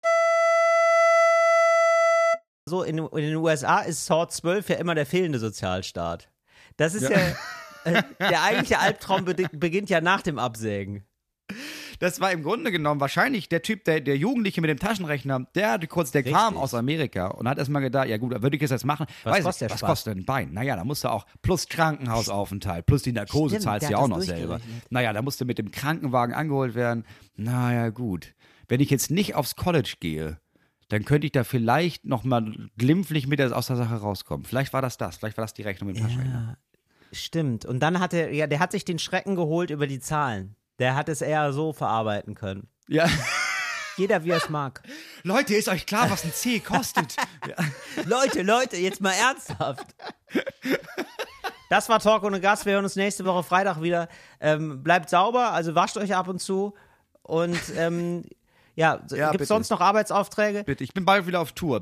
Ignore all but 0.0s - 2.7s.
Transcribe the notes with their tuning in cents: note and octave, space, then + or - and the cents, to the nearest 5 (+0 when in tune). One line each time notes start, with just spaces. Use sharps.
E5 +20